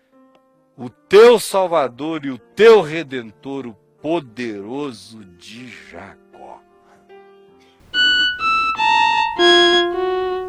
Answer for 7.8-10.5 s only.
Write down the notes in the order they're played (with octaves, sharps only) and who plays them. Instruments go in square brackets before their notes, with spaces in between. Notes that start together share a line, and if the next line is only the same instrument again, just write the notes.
[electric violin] F#6
E6
A5 A#5
F4 G#6
F#4